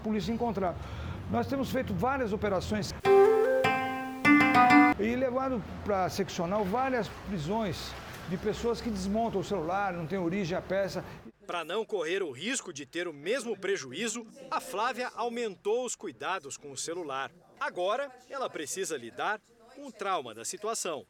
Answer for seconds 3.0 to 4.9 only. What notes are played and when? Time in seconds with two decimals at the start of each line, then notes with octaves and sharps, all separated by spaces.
3.05 C4 G4
3.25 A4
3.45 C5
3.64 C4
4.25 D4
4.40 C4
4.54 B3
4.70 D4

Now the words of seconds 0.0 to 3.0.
a polícia encontrar. Nós temos feito várias operações